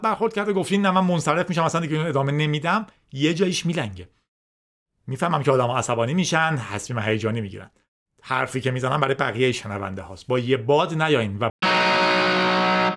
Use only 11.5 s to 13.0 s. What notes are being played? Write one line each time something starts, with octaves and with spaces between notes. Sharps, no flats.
F#3 D#4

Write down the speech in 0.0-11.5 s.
برخورد کرده گفتین نه من منصرف میشم اصلا دیگه ادامه نمیدم. یه جایش میلنگه. می‌فهمم که آدم عصبانی میشن حسیم هیجانی می‌گیرن. حرفی که می‌زنم برای بقیه شنونده هاست. با یه باد نیاین و